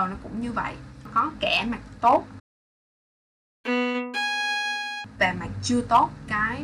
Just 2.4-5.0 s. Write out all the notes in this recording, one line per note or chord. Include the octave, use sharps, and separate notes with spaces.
B3
G#5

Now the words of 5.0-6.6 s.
và mặt chưa tốt cái